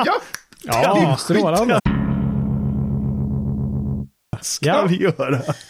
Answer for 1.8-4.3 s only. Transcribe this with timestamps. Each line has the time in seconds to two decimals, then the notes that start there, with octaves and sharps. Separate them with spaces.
1.85 F1 C#2